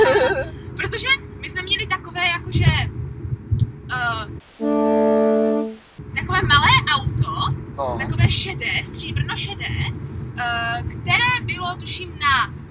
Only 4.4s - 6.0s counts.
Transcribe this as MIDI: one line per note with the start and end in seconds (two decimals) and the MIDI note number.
4.62 5.75 57
4.62 5.60 62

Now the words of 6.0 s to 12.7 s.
takové malé auto, No. takové šedé, stříbrno šedé, uh, které bylo tuším na